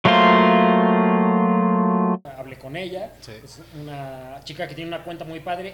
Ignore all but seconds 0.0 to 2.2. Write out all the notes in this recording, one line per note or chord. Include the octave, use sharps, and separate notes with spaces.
F#3 A3 A#3 F4 C5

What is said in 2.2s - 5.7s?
Hablé con ella. Sí. Es una chica que tiene una cuenta muy padre.